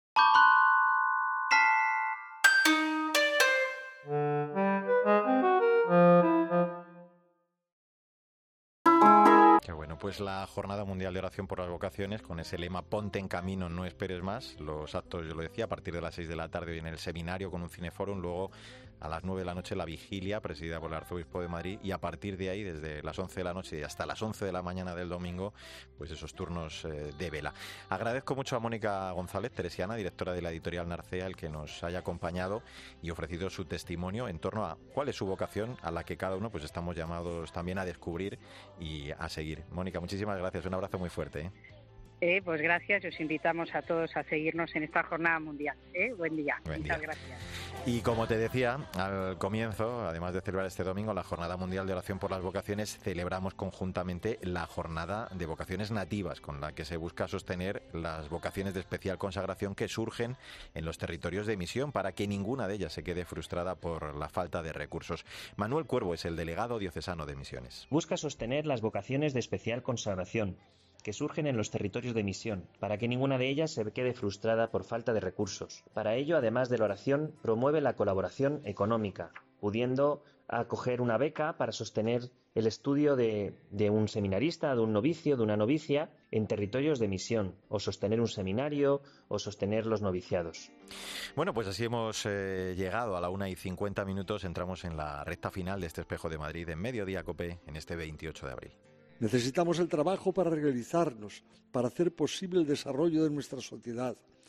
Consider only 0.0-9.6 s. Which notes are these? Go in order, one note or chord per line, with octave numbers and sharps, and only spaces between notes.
A5 B5 C#6 D6 G6
B5 C6 F#6
A5 F6 B6 C7 E7
G6
D#4
D5
C5
D3
G3
B4
G#3
C4
F#4
A#4
F3
E4
F3
E4
G#3 E4
E4 G#4 A#4 E5